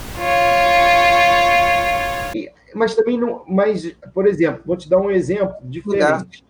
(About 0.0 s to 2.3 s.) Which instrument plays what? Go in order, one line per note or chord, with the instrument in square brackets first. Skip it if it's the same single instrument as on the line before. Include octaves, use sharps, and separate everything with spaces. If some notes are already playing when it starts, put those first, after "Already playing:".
[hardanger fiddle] F4 C#5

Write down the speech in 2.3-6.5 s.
Mas também não. Mas, por exemplo, vou te dar um exemplo diferente.